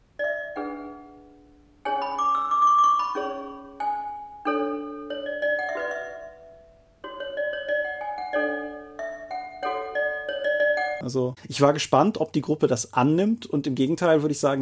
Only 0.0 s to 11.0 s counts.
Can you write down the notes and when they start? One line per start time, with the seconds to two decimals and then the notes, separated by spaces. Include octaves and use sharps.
0.19 D5
0.24 E5
0.56 D4 G#4 B4 F#5
1.85 C#4 G#4 C#5 G#5
2.02 B5
2.19 D6
2.35 E6
2.51 D6
2.62 D6
2.67 C#6
2.78 D6
2.84 C#6
2.99 B5
3.15 C#4 G#4 C#5
3.80 G#5
4.45 D4 A4 C#5
5.10 C#5
5.26 D5
5.42 D5
5.59 F#5
5.69 E5
5.75 F#4 B4 D5
5.91 E5
7.04 F#4 C#5
7.20 C#5
7.37 D5
7.53 C#5
7.68 D5
7.84 F#5
8.01 G#5
8.18 F#5
8.33 D4 A4 C#5 D5
8.99 E5
9.31 F#5
9.63 F#4 A4 C#5 F#5
9.95 D5
10.29 C#5
10.44 D5
10.60 D5
10.77 F#5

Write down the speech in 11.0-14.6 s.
Also ich war gespannt, ob die Gruppe das annimmt und im Gegenteil würde ich sagen,